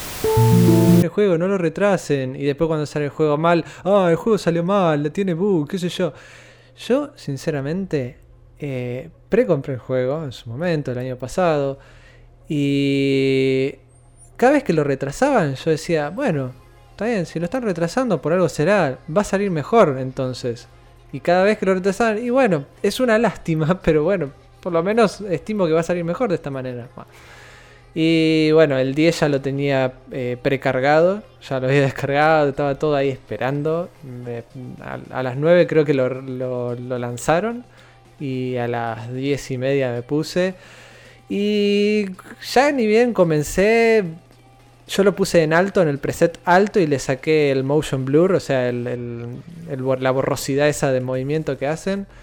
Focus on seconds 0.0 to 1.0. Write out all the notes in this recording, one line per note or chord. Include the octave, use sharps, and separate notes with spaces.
A4
A#2
F3
E4
F3